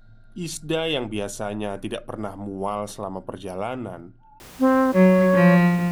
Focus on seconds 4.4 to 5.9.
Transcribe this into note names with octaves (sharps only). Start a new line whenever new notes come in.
C4
F#3 C#5
F3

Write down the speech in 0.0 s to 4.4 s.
Isda yang biasanya tidak pernah mual selama perjalanan